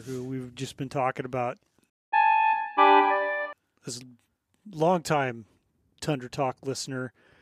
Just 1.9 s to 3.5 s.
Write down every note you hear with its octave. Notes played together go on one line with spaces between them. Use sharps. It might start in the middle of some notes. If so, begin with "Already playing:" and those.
G#5 A5
D4 G4 G#5 B5 D6
D5